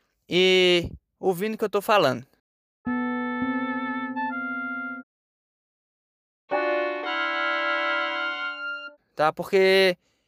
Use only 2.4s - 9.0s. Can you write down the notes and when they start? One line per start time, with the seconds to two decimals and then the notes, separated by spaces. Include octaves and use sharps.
2.87 B3 A4
3.42 C4
4.16 A5
4.31 F5
6.51 D4 F4 F#4 G#5
7.06 E4 F#5 C6 F6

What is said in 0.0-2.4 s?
e ouvindo o que eu tô falando,